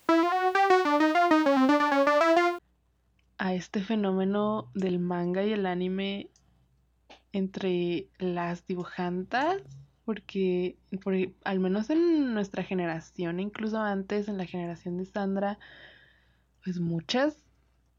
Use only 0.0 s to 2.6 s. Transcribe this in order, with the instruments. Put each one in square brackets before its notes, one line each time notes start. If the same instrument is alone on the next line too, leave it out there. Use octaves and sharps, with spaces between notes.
[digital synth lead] E4
F4
F#4
G4
F#4
D4
D#4
F4
D#4
C#4
C4
D4
D4
C#4
D4
E4
F4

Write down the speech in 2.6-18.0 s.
a este fenómeno del manga y el anime entre las dibujantas, porque por- al menos en nuestra generación, incluso antes en la generación de Sandra, pues muchas